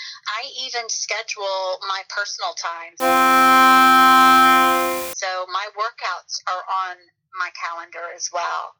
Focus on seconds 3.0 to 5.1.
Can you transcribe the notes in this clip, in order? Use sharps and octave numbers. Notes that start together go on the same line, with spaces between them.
C4 F4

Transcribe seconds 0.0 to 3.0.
I even schedule my personal time.